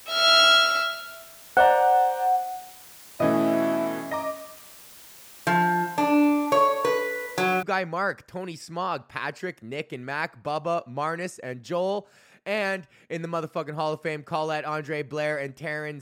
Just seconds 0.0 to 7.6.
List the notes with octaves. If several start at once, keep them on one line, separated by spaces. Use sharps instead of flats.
E5 F6
C5 D5 F#5 A#5
B2 E3 A3 C#4 E4 D#5
D#5 A#5 D6 A#6
F3
D4
C#5
B4
F#3